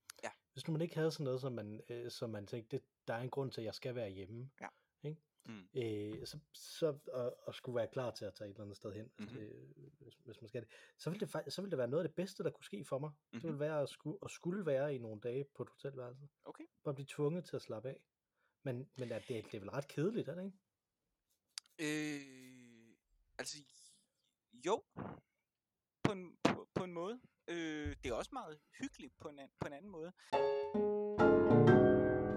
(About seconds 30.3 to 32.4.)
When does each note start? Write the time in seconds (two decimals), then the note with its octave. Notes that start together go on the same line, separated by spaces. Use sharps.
30.33 G#4 C#5 F5 A5
30.74 G#3
31.18 F#1 G#2 A3 F4 G#5 F6
31.50 A#2 D3 G#3 A#3 D4 F4
31.67 E1 C#2 G#2 F#4 G6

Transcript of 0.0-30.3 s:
ja. hvis nu man ikke havde sådan noget, som man, øh, som man tænkte, det, der er en grund til, at jeg skal være hjemme, ja. ikke? Mm. Øh, så, så og, og skulle være klar til at tage et eller andet sted hen, hvis, mm-hmm. det, hvis, hvis man skal det, så ville det, så ville det være noget af det bedste, der kunne ske for mig. Mm-hmm. Det ville mhm. være at, skulle, at skulle være i nogle dage på et hotelværelse. Okay. Bare blive tvunget til at slappe af. Men, men det, det er vel ret kedeligt, er det ikke? Øh, altså, jo, på en, på, på en måde. Øh, det er også meget hyggeligt på en, an, på en anden måde.